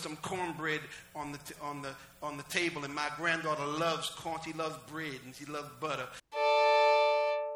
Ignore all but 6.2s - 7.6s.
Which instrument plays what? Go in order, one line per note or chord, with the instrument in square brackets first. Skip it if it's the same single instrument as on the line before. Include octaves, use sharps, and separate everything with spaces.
[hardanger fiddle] A4 D5